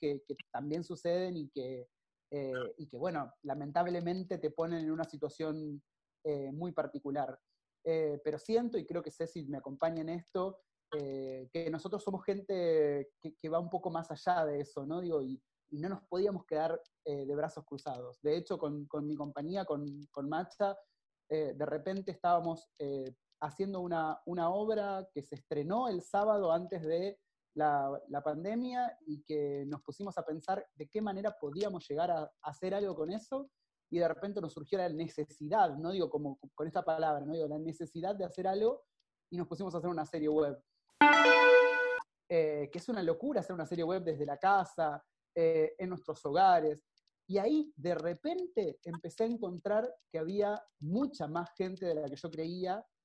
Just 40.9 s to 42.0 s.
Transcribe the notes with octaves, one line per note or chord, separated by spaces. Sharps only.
D4
E5
B4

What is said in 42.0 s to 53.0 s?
Eh, que es una locura hacer una serie web desde la casa, eh, en nuestros hogares. Y ahí de repente empecé a encontrar que había mucha más gente de la que yo creía